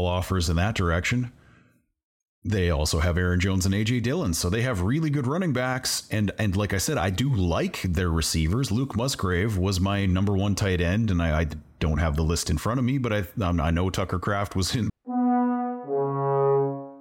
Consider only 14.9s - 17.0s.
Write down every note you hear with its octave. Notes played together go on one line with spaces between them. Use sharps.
B3
C#3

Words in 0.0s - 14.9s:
offers in that direction. They also have Aaron Jones and AJ Dillon, so they have really good running backs. And and like I said, I do like their receivers. Luke Musgrave was my number one tight end, and I, I don't have the list in front of me, but I um, I know Tucker Kraft was in